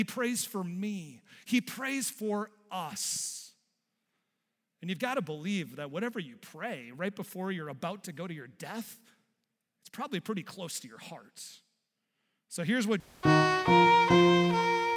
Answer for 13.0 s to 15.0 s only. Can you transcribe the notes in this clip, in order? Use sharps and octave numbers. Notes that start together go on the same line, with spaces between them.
D#3 D#4 F#4
F3 F4 A#4
F3 F4 C5
A#4